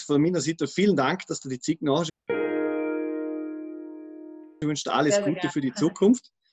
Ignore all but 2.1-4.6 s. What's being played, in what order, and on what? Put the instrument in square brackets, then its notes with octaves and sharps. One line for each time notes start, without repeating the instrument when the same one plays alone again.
[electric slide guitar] D#4 F4 G#4 A#4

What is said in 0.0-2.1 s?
meiner Seite vielen Dank, dass du die Zeit noch hast.